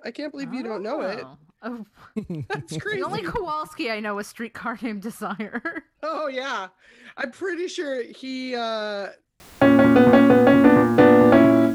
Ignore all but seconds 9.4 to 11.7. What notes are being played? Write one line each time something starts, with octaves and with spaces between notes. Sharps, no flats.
A#2 C#4
C#4
A#2
B3
A#2
C#4
A#2 B3
C#4
A#2
B3 D4
A#2
A#2 B3 D4
A#2
C#4 E4
A#2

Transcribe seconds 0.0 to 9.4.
I can't believe you don't know it. Oh. That's crazy. The only Kowalski I know is Streetcar Named Desire. Oh yeah, I'm pretty sure he uh,